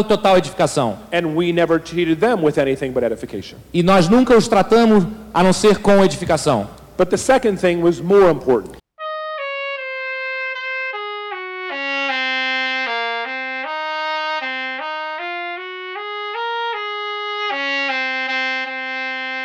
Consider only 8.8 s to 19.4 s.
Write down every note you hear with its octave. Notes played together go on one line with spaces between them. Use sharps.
D#5
C#5
C5
C5
G#4
F#4
C#4
C4
A#3
C4
D#4
C4
D#4
F4
F#4
G#4
A#4
G#4
C#4
C4
C4
C4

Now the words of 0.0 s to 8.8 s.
total edificação. And we never treated them with anything but edification. E nós nunca os tratamos a não ser com edificação. But the second thing was more important.